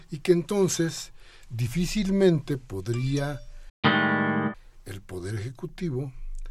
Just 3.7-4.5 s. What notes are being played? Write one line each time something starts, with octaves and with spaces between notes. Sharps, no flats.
A2 D#3 G3 G#3